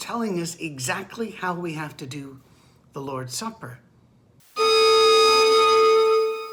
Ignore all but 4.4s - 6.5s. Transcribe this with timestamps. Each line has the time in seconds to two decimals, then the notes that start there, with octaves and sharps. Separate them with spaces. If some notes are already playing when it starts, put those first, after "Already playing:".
4.58 A4 D#6